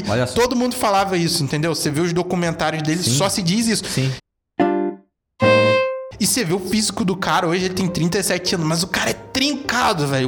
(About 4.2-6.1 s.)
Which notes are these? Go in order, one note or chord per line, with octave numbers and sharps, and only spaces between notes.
G3 D4 F4
A2 G3 A#3 D#4 C5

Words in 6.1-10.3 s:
E você vê o físico do cara, hoje ele tem 37 anos, mas o cara é trincado, velho.